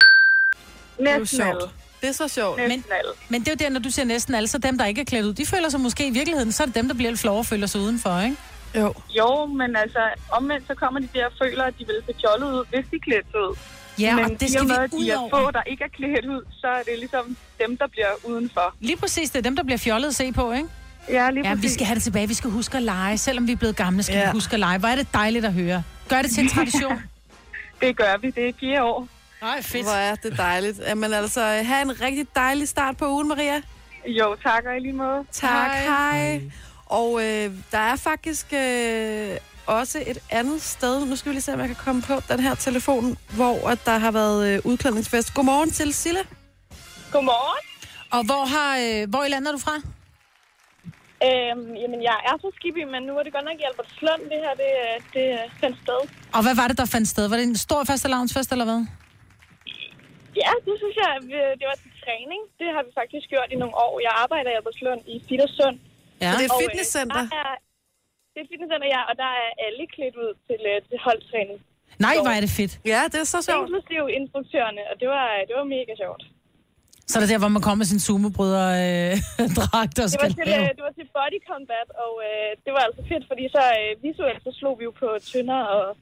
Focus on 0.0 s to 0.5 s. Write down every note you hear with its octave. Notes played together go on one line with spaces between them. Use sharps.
G6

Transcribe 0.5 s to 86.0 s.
Næsten alle. sjovt. Det er så sjovt. Næsten alle. Men det er jo der, når du siger næsten alle, så dem, der ikke er klædt ud, de føler sig måske i virkeligheden, så er det dem, der bliver lidt flove og føler sig udenfor, ikke? Jo. Jo, men altså, omvendt så kommer de der og føler, at de vil se fjollet ud, hvis de klædt ud. Ja, men og det skal med, vi at ud de er få, der ikke er klædt ud, så er det ligesom dem, der bliver udenfor. Lige præcis, det er dem, der bliver fjollet at se på, ikke? Ja, lige Ja, præcis. vi skal have det tilbage. Vi skal huske at lege. Selvom vi er blevet gamle, skal Ja. vi huske at lege. Hvor er det dejligt at høre. Gør det til en tradition. Det gør vi. Det er fire år. Nej, fedt. Hvor er det dejligt. Jamen altså, have en rigtig dejlig start på ugen, Maria. Jo, tak og i lige måde. Tak, hej. hej. Og øh, der er faktisk øh, også et andet sted. Nu skal vi lige se, om jeg kan komme på den her telefon, hvor at der har været øh, udklædningsfest. Godmorgen til Sille. Godmorgen. Og hvor, har, øh, hvor i landet er du fra? Øhm, jamen, jeg er fra Skibby, men nu er det godt nok i Albertslund, det her, det, øh, det fandt sted. Og hvad var det, der fandt sted? Var det en stor fastelavnsfest, eller hvad? Ja, det synes jeg, vi- det var til træning. Det har vi faktisk gjort i nogle år. Jeg arbejder i Albertslund i Fittersund. Ja. Så det er et Og, øh, fitnesscenter. der er, Det er et fitnesscenter, ja, og der er alle klædt ud til, øh, til holdtræning. Nej, hvor er det fedt. Ja, det er så sjovt. Inklusive instruktørerne, og det var, det var mega sjovt. Så er det der, hvor man kommer med sin sumo-bryder øh, dragt og Det var, skal til, lave. øh, det var til body combat, og øh, det var altså fedt, fordi så øh, visuelt så slog vi jo på tønder og